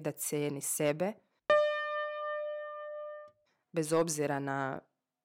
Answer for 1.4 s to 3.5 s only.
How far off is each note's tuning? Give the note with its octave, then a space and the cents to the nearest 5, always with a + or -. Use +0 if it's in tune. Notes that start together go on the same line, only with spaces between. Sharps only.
D5 +30